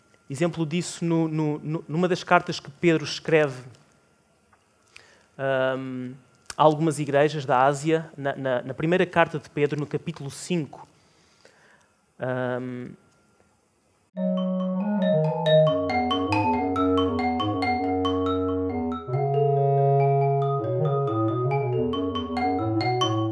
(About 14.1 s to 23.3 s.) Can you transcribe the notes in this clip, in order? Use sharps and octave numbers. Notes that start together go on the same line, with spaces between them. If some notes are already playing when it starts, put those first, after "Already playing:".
F#3 D#5
C#6
C#6
F#3
G#3 A5
F#3 D#5
D#3
A5
E3
D#3 D#5
F#2 C#6
E2 F#5
F#2 C#6
G#2
A5
E2
F#5
F#2
F#2 E6
C#6
E2
F#5
G#2 C#6
F#2
E2 F#5
F#2
F#5
C#6
E6
C#6
E2 F#5
E6
B2
C#3 F#5
A4
C#5
C#5
G#5
G#5
D#6
A2
B2 C#5
D#3
C#3 D#6
A2 D#6
B2 D#6
C#3
G#5
B2
E2 A4
F#2 C#6
E2
C#6
E2
F#5
F#2
A2 E6
A2
B2 F#5
A2 C#6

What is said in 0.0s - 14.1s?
exemplo disso no, no, numa das cartas que Pedro escreve um, a algumas igrejas da Ásia, na, na, na, primeira carta de Pedro, no capítulo 5. Um,